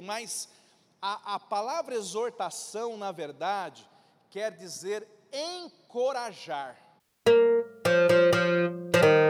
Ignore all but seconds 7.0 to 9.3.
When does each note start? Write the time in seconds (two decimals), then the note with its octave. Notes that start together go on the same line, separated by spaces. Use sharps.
7.26 A#3
7.85 F3
8.09 F3
8.33 F3
8.94 F3
9.03 D#3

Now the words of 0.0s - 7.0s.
Mas a, a palavra exortação, na verdade, quer dizer encorajar.